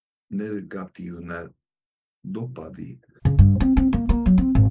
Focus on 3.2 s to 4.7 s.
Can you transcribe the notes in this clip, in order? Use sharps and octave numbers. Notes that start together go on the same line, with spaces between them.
C#3
G2
C4
C4
A#3
A#3
F#3
C4
G#1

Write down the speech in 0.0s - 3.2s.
negatívne dopady